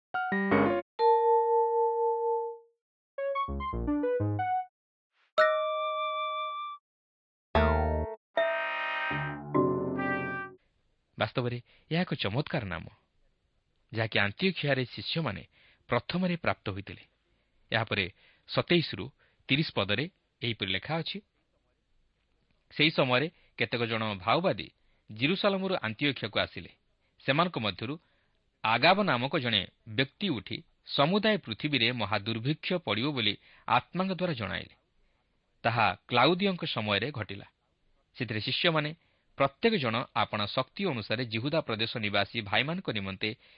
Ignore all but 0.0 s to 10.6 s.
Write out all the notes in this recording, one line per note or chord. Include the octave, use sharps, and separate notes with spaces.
F#5 F6
G3 A#6
G1 G2 G#3 C#4 A#4 C#7
F4 C#5
A#4 A5
C#5
C#6
C#2
C6
A#1
D4
B4
G#2
F#5
D#5 D6 E6 F#6 A#6
D#2 A3 A#4
G3 C4 D#4 E5
D2
F#1 C3 D4 F#4
G4